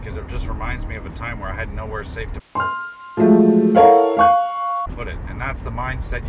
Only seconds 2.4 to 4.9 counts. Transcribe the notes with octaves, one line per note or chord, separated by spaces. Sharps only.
C6 F6
F3 F#3 G#3 A3
E4 A4 A#4 C#5 F5 F#5
F5 C#6 F#6